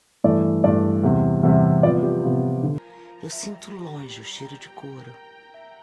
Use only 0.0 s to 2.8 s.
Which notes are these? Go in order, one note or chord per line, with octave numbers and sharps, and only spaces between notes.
G2 E3 A3 D5
G2 E3 A3 D5
E2 C3 G3
E2 C3 G3 E5
C3 F3 B3 F4 D5
G4
C3 F3 B3 F4
D3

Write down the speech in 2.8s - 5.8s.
Eu sinto longe o cheiro de couro.